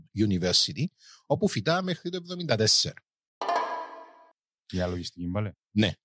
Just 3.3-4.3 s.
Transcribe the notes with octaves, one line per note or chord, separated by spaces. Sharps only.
G3
F4
E4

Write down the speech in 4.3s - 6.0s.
Για λογιστική μπαλέ.